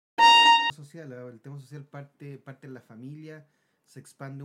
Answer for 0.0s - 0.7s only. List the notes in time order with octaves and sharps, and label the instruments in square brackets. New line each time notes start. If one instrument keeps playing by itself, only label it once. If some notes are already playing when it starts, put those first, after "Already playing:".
[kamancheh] A#5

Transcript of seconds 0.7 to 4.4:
social. El tema social parte, parte en la familia, se expande